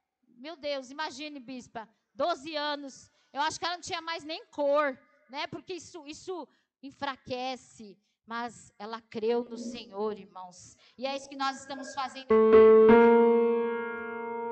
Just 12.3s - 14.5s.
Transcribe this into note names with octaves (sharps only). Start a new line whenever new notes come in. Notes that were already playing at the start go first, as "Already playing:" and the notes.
Already playing: A3
A3
A#3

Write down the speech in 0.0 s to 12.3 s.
Meu Deus, imagine, bispa, 12 anos. Eu acho que ela não tinha mais nem cor, né? Porque isso, isso enfraquece. Mas ela creu no Senhor, irmãos. E é isso que nós estamos fazendo